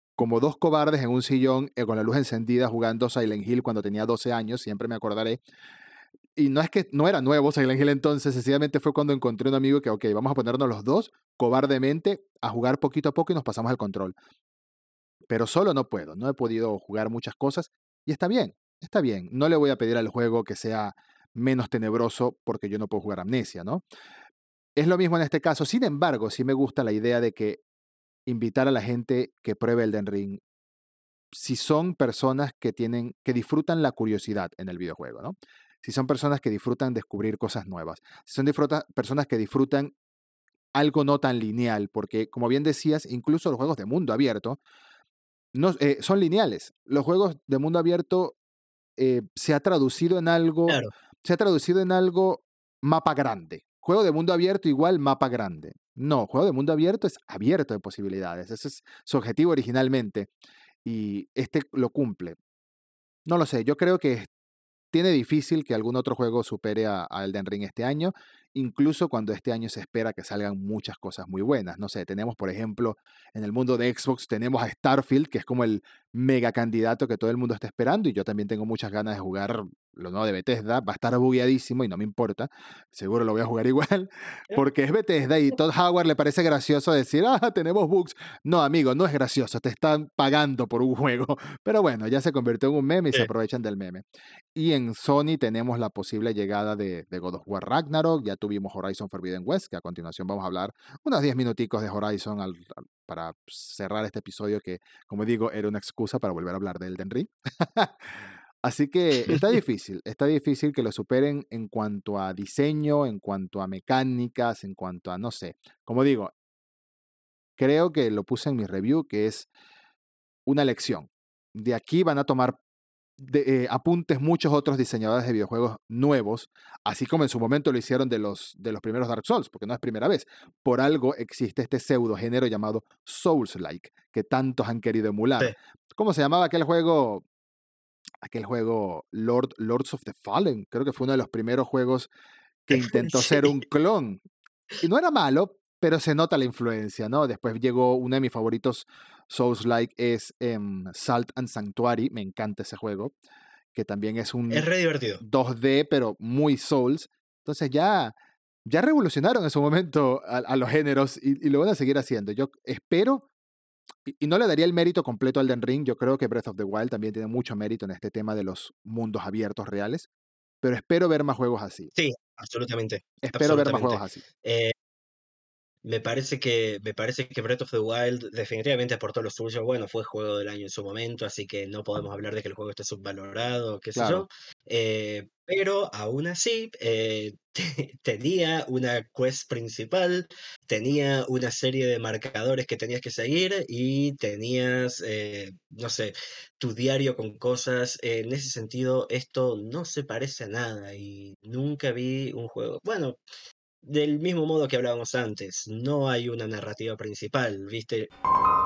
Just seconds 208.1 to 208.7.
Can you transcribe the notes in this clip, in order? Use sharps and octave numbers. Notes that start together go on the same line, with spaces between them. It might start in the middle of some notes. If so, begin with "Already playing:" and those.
C6
C6
D#6